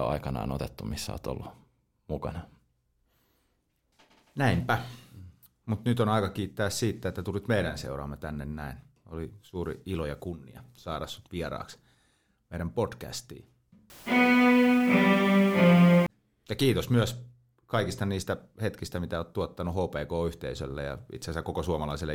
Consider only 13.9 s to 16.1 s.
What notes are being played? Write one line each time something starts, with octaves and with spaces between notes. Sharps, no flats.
B3
G3
F3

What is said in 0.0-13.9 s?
ole aikanaan otettu, missä olet ollut mukana. Näinpä. Mutta nyt on aika kiittää siitä, että tulit meidän seuraamme tänne näin. Oli suuri ilo ja kunnia saada sut vieraaksi meidän podcastiin.